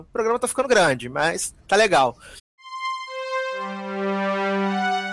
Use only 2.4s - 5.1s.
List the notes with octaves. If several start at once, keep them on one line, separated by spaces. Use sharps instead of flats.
C6
C5
G3
G3
F#5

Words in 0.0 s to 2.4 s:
O programa tá ficando grande, mas tá legal.